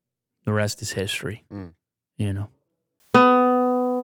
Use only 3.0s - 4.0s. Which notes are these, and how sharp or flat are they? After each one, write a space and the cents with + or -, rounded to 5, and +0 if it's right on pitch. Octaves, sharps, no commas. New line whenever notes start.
B3 +20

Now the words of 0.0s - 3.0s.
the rest is history. Mm. You know,